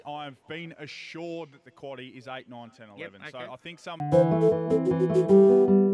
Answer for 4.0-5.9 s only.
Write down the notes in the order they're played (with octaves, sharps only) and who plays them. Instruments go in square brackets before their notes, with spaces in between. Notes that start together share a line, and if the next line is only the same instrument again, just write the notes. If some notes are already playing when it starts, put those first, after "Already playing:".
Already playing: [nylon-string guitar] D3
[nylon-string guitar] E3 [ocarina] C5
[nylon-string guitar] A3
[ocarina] A4
[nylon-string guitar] E3
[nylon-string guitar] C4 [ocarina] A4
[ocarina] F#4
[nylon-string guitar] E3
[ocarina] F#4
[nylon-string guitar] A3 [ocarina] F#4
[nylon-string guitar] G3 [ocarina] G4
[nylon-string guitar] B3
G3